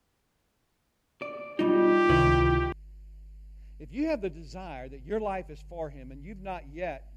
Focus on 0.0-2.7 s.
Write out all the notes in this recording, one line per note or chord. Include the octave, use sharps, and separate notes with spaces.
D5
B2 G3 D#4 F4 G4
C#2 C3 D#3 E4 B4 C#5